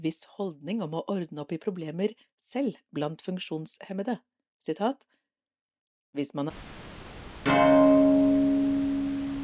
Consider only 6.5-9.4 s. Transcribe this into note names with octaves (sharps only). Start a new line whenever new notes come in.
C#3 F#3 G#3 C5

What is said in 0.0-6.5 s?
viss holdning om å ordne opp i problemer selv blant funksjonshemmede. Sitat. Hvis man